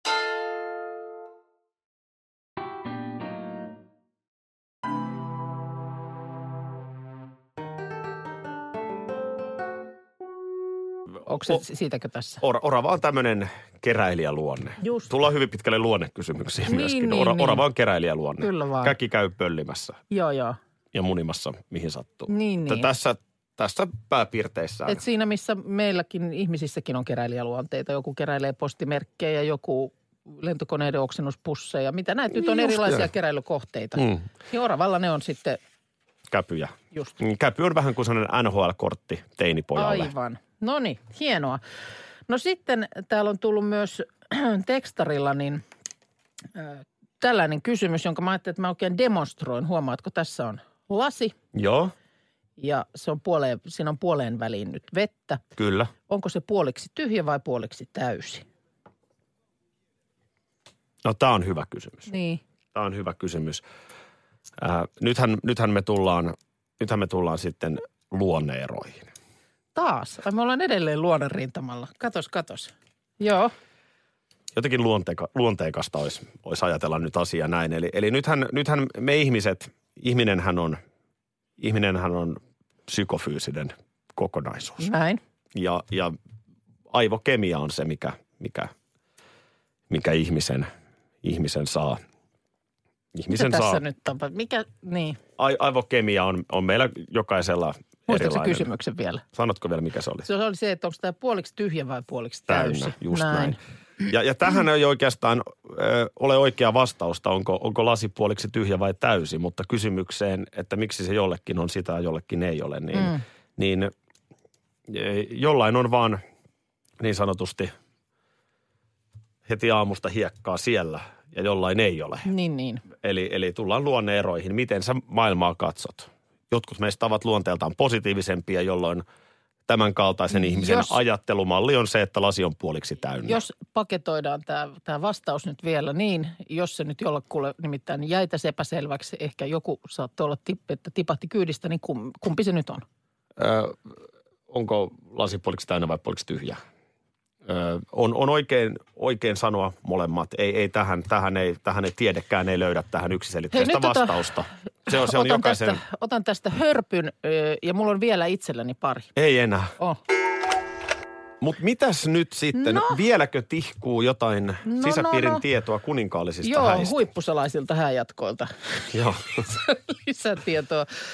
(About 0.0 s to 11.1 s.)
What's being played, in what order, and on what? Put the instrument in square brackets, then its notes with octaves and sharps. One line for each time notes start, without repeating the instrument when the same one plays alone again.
[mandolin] F4 A4 D#5 F5
[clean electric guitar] E4 F#4 G4
A#2 B3 D4 G4
A2 F#3 A#3 D#4
[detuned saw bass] C3 [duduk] E3 [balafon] A3 C4 D4 [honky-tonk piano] B5
[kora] D#3
G4
A4
G4
D#4
D4
A3
G3
C4
C4
F#4
[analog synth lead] F#4